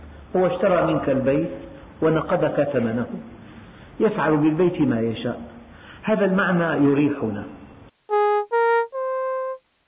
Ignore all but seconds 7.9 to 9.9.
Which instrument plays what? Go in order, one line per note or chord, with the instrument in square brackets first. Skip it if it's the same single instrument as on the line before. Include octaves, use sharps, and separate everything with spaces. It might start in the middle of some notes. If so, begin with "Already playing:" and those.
[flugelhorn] G#4
A#4
C5